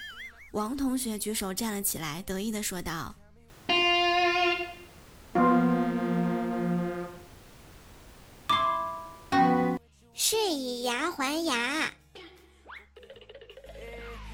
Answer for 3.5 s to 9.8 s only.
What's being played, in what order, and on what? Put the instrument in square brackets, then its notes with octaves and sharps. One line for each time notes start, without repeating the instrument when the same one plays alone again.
[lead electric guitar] F4
[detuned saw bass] F3 [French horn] A#3 [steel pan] B3 F4
[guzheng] E4 C6 [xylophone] D6
[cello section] F3 B3 B4 [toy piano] C#4 G5 [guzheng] F#4